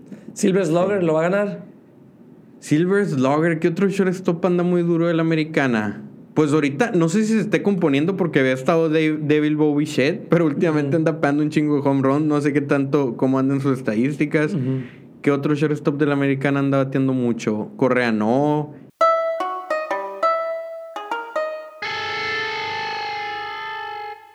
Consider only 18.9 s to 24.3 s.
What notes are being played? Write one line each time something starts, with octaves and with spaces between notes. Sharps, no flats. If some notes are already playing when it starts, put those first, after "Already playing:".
E5
F#4
D#5
G3
E5
G#4
A#4
D#5
G#4 A4